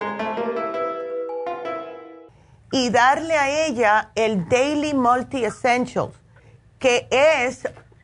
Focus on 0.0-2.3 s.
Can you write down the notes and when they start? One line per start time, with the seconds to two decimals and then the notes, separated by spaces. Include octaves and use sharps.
0.01 G#3 A#5
0.19 A3 C5
0.37 A#3 G4
0.56 E4 F5
0.74 E4 B4
0.92 D#5
1.10 B4
1.29 G#5
1.46 F4 F#5
1.65 E4 A#4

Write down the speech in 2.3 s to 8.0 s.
y darle a ella el Daily Multi Essentials, que es